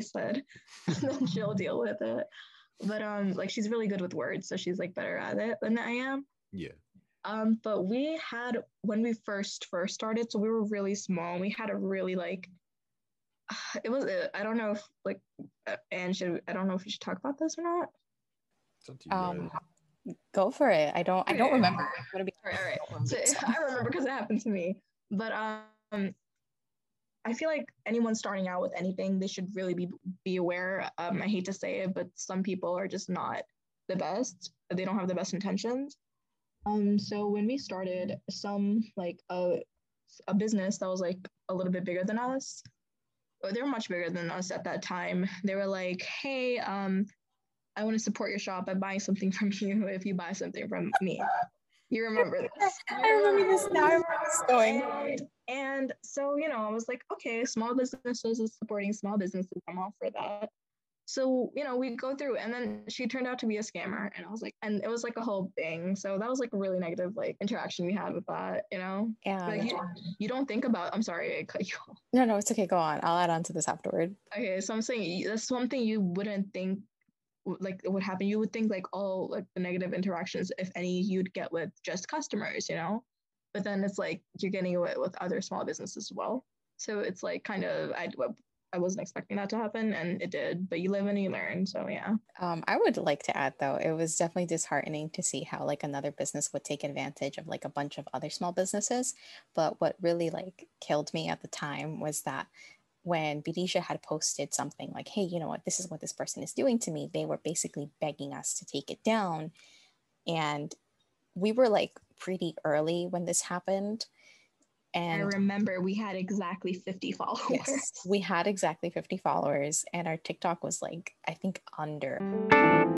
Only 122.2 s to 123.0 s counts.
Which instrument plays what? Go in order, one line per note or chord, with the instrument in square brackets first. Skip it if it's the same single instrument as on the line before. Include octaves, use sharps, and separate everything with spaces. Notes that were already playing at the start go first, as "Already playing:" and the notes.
Already playing: [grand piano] G3
A3
[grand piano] C4 [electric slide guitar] D4 A4
[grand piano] E3
F3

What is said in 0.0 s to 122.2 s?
said. and then she'll deal with it. But um, like she's really good with words, so she's like better at it than I am. Yeah. Um, but we had when we first first started, so we were really small. We had a really like it was uh, i don't know if like uh, and should i don't know if we should talk about this or not um, go for it i don't i don't remember all right, all right. So, i remember because it happened to me but um i feel like anyone starting out with anything they should really be be aware um i hate to say it but some people are just not the best they don't have the best intentions um so when we started some like uh a business that was like a little bit bigger than us. They were much bigger than us at that time. They were like, "Hey, um, I want to support your shop by buying something from you if you buy something from me." You remember this? I remember this now. I remember this going. And, so, you know, I was like, okay, small businesses is supporting small businesses. I'm all for that. So, you know, we go through and then she turned out to be a scammer. And I was like, and it was like a whole thing. So that was like a really negative like interaction we had with that, you know? Yeah. Like you, you don't think about, I'm sorry, I cut you off. No, no, it's okay. Go on. I'll add on to this afterward. Okay. So I'm saying that's something you wouldn't think like what would happen. You would think like all like the negative interactions, if any, you'd get with just customers, you know? But then it's like you're getting it with other small businesses as well. So it's like kind of I I wasn't expecting that to happen, and it did. But you live and you learn. So yeah. Um, I would like to add though, it was definitely disheartening to see how like another business would take advantage of like a bunch of other small businesses. But what really like killed me at the time was that when Vidisha had posted something like, hey, you know what, this is what this person is doing to me, they were basically begging us to take it down. And we were like pretty early when this happened. And I remember we had exactly 50 followers. Yes, we had exactly 50 followers, and our TikTok was like, I think under